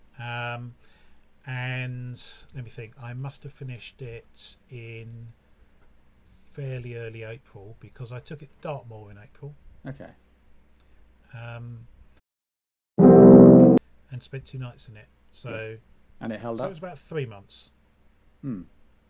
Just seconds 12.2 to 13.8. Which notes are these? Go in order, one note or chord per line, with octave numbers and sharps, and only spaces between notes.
C2 F2 B3 C4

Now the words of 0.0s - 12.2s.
Um, and let me think. I must have finished it in fairly early April because I took it to Dartmoor in April Okay. um,